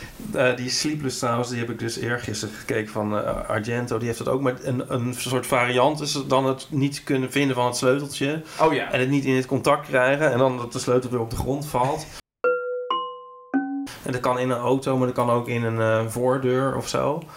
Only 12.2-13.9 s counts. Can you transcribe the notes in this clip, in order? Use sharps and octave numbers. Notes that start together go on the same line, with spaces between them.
B4
C6
C#4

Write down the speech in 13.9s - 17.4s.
En dat kan in een auto, maar dat kan ook in een voordeur of zo.